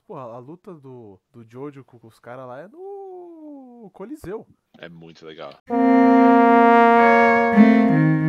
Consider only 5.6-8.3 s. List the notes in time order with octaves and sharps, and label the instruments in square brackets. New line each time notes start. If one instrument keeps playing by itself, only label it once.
[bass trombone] A#3 [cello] C4
[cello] C#5
A3 C4
D#3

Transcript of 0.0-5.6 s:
Porra, a luta do, do Jojo com os caras lá é no Coliseu. É muito legal.